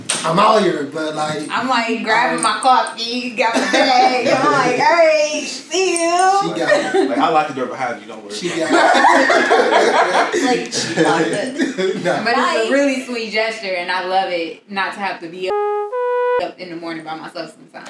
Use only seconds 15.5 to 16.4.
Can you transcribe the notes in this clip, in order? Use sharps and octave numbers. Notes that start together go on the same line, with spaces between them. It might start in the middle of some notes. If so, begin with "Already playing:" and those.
Already playing: G#4
B4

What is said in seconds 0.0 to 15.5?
I'm out here. But, like, I'm like grabbing my coffee, got my bag. I'm like, hey, see she you. got like, I lock the door behind you. Don't worry. She about got like she locked it. Nah. But it's a really sweet gesture, and I love it not to have to be